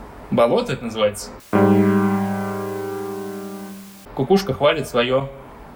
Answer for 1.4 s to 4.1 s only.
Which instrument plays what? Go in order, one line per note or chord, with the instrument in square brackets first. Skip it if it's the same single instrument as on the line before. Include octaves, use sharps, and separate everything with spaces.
[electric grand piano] G#2 G3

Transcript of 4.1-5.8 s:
Кукушка хвалит свое